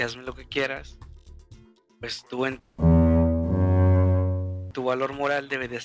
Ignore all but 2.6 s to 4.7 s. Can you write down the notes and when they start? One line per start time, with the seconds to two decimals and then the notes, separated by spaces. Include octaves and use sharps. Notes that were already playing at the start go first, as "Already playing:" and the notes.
2.80 E2
3.46 F#2